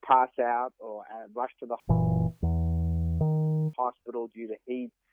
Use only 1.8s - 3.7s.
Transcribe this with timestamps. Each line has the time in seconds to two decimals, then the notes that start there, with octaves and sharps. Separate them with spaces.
1.89 F#1 A#2 E3
2.43 E2
3.21 D#3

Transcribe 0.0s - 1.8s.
pass out or uh, rush to the